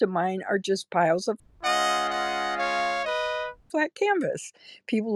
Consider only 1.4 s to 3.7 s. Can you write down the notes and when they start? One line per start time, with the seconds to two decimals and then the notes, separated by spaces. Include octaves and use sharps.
1.63 G#3 C#4 F4 D#5 F#5
2.10 D#5 F#5
2.58 C#5 F5
3.04 B4 D#5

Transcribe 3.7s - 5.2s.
flat canvas people